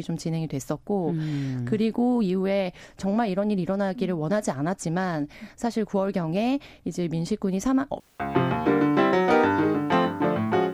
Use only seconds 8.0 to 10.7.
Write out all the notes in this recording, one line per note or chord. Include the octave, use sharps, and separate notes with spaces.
C#2
C3 F3
D#2
D3 G3 A#3
D3
G3 C4 E4
F#3
B3 D#4 G4 A#4
G2
D#3 G#3
D3
F3 A3 C4
G2
D3 F3 A3 D4
A2
F3 G#3 C#4 F#4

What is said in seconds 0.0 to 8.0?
좀 진행이 됐었고 음. 그리고 이후에 정말 이런 일이 일어나기를 원하지 않았지만 사실 9월 경에 이제 민식군이 사망 어,